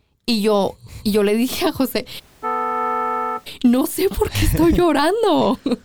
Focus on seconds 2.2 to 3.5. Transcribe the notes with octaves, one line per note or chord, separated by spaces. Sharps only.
B3 A4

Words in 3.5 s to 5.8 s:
no sé por qué estoy llorando.